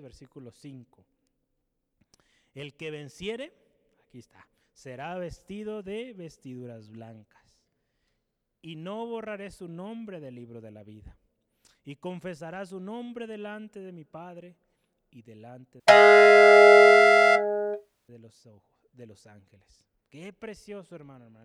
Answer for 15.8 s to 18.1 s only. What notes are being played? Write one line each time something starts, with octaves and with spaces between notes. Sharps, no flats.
G#3 E5 F5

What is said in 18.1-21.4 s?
de los ojos de los ángeles. Qué precioso, hermano, hermano.